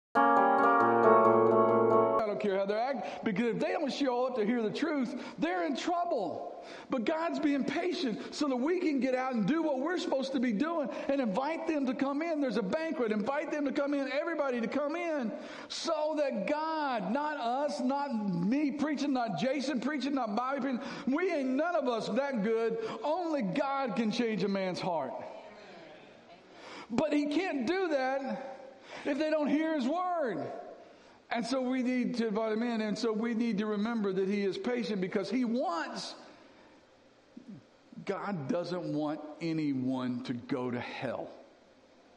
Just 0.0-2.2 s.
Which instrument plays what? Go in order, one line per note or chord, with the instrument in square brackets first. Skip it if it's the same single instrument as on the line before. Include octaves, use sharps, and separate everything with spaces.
[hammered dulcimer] A#3 C#4
G3
C#4
A#3
A#2
F#3 A3
A#2
F#3 A3
A#2
F#3 A3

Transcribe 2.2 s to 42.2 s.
I don't care how they're acting, because if they don't show up to hear the truth, they're in trouble. But God's being patient so that we can get out and do what we're supposed to be doing and invite them to come in. There's a banquet. Invite them to come in, everybody to come in, so that God, not us, not me preaching, not Jason preaching, not Bobby preaching, we ain't none of us that good. Only God can change a man's heart. But He can't do that if they don't hear his word. And so we need to invite him in. And so we need to remember that he is patient because he wants, God doesn't want anyone to go to hell.